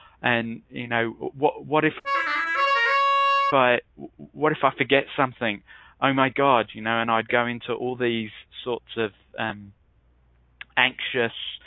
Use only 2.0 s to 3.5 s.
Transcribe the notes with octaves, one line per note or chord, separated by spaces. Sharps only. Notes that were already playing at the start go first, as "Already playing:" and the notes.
C#5
E4
D4
E4
E4
C#5
C#5
A#4
C#5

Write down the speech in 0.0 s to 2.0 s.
And you know, what what if